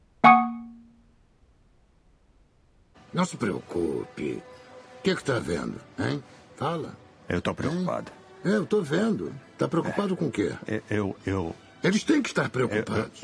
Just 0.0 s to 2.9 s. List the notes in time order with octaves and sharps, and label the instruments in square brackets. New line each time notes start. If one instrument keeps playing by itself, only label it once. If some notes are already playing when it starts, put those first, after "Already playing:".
[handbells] A#3 F#5 G#5 C#6 D#6 C#7